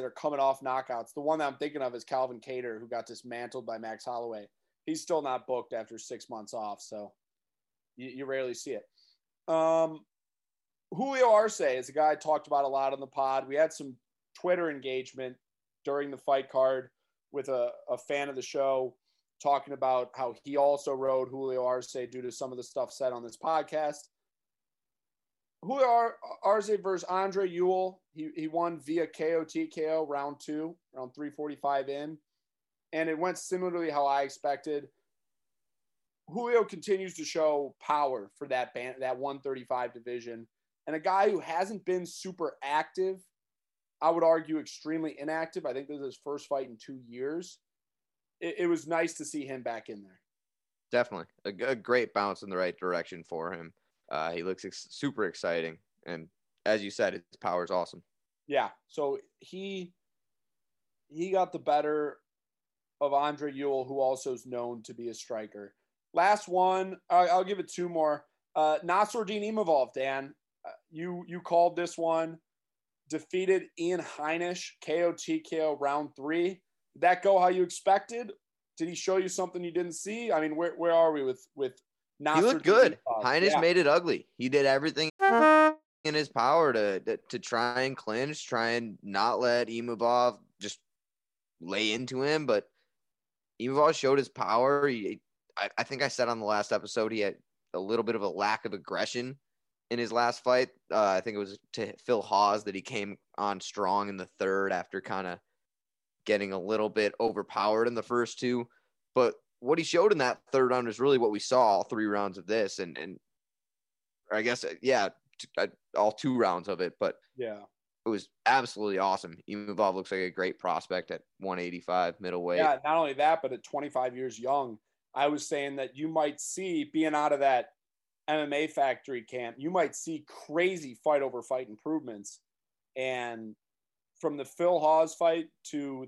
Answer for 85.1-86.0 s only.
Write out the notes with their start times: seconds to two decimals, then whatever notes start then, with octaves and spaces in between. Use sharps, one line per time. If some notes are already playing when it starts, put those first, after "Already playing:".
85.21 G4
85.30 A#3
85.40 D#4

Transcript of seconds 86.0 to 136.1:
in his power to, to to try and clinch, try and not let Imavov just lay into him, but Imavov showed his power. He, I, I think I said on the last episode he had a little bit of a lack of aggression in his last fight. Uh, I think it was to Phil Hawes that he came on strong in the third after kind of getting a little bit overpowered in the first two. But what he showed in that third round is really what we saw all three rounds of this, and and I guess yeah, t- uh, all two rounds of it. But Yeah. it was absolutely awesome. Imavov looks like a great prospect at 185 middleweight. Yeah, not only that, but at 25 years young, I was saying that you might see being out of that MMA factory camp, you might see crazy fight over fight improvements. And from the Phil Hawes fight to